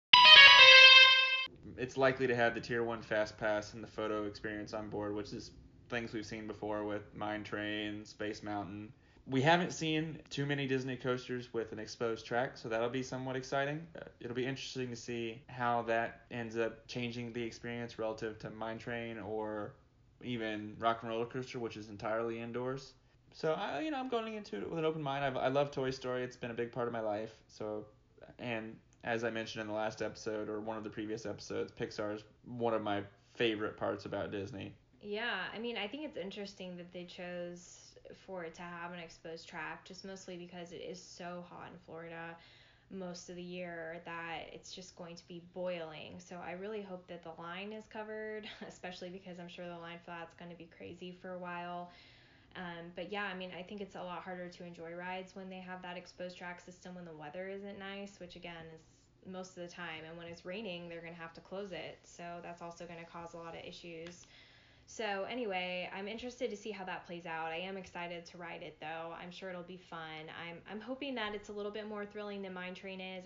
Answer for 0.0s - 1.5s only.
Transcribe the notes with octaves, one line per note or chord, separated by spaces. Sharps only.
B5
D#5
C#5
B5
C5